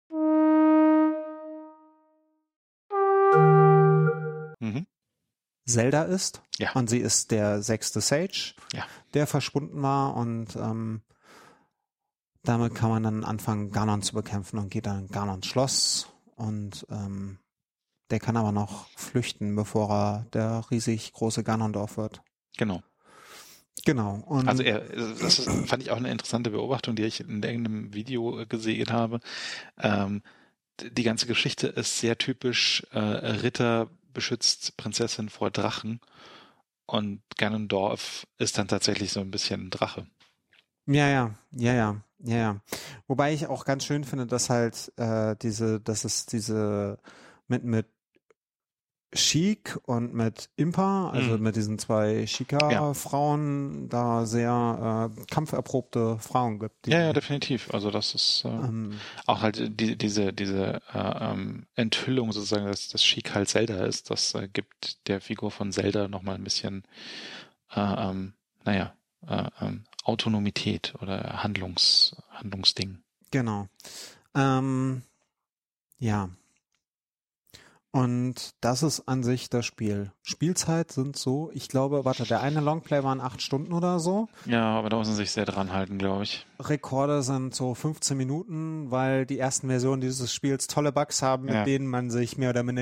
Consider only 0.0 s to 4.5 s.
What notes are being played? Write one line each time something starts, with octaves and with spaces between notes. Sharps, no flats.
D#4
G4
D#3 A#4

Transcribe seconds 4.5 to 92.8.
Mhm. Zelda ist Ja. und sie ist der sechste Sage, Ja. der verschwunden war und ähm, damit kann man dann anfangen, Ganon zu bekämpfen und geht dann in Ganons Schloss und ähm, der kann aber noch flüchten, bevor er der riesig große Ganondorf wird. Genau. Genau. Und Also er, das ist, fand ich auch eine interessante Beobachtung, die ich in irgendeinem Video äh, gesehen habe. Ähm, die ganze Geschichte ist sehr typisch äh, Ritter beschützt Prinzessin vor Drachen und Ganondorf ist dann tatsächlich so ein bisschen ein Drache. Ja, ja, ja, ja, ja, ja. Wobei ich auch ganz schön finde, dass halt äh, diese, dass es diese mit mit Chic und mit Impa, also Mhm. mit diesen zwei Ja. Chica-Frauen, da sehr äh, kampferprobte Frauen gibt. Ja, ja, definitiv. Also das ist äh, ähm, auch halt die, diese diese äh, ähm, Enthüllung sozusagen, dass das Chic halt Zelda ist, das äh, gibt der Figur von Zelda nochmal ein bisschen, äh, ähm, naja, äh, ähm, Autonomität oder Handlungs Handlungsding. Genau. Ähm, ja. Und das ist an sich das Spiel. Spielzeit sind so, ich glaube, warte, der eine Longplay waren acht Stunden oder so. Ja, aber da muss man sich sehr dran halten, glaube ich. Rekorde sind so 15 Minuten, weil die ersten Versionen dieses Spiels tolle Bugs haben, mit Ja. denen man sich mehr oder minder